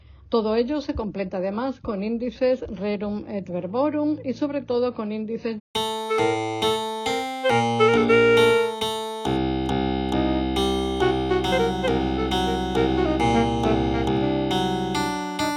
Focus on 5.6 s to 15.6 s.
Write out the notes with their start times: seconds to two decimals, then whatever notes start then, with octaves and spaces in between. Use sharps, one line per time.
5.75 A3
6.09 A4
6.19 A2 A#4
6.62 A3 A4
7.06 C4 A#4
7.44 C5
7.50 A#2 A#4
7.80 A4
7.88 A#4
7.94 A#1 A4
8.09 A#4
8.37 A3
8.81 A3
9.25 C2
9.69 C2
10.12 C2 D#4
10.56 G3
11.00 C2 F#4
11.30 F#4
11.44 F#3
11.52 C5
11.59 A#4
11.83 C5
11.88 C2 A#4
12.17 A4
12.32 F#3
12.46 A#4
12.75 C2 A#4
12.97 F#4
13.05 D#4
13.20 A#2
13.34 A#3
13.64 C2 A3
13.93 A#3
14.07 C2
14.22 D4
14.51 F#3
14.95 D4
15.39 D4 D#4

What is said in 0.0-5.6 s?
Todo ello se completa además con índices rerum et verborum y sobre todo con índices